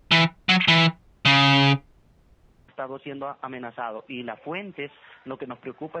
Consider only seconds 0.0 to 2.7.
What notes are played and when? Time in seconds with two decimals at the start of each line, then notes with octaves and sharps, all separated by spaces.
0.11 E3
0.49 F#3
0.68 E3
1.25 C#3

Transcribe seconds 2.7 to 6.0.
estado siendo amenazado. Y las fuentes, lo que nos preocupa